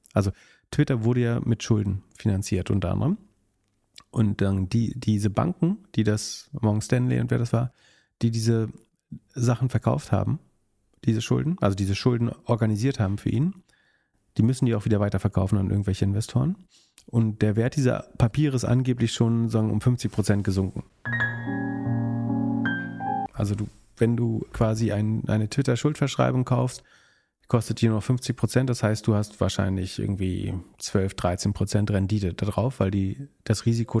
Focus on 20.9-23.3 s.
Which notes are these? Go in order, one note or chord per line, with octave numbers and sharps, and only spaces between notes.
A#2 G#6
A#6
G#6
G3 C#4
A#2
G3 C#4
F3 G6
G5
G#3 C4 G#5